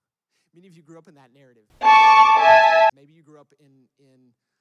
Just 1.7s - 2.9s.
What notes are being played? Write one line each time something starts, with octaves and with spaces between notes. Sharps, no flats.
A5 C#6 D6
E5 G#5 A5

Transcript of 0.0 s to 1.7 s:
Many of you grew up in that narrative.